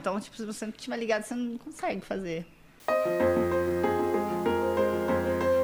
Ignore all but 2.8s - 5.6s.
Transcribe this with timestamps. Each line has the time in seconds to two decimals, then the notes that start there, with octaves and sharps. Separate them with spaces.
2.88 C4 D#5
3.05 F3
3.20 F2 C5
3.36 F2
3.51 C4 C5
3.67 F3
3.83 F2 G#4
3.99 F2
4.14 G#3 G#4
4.30 F3
4.46 F2 A#4
4.62 C4
4.77 G#3 C5
4.93 F3
5.08 F2 C5
5.24 C4
5.41 C4 C5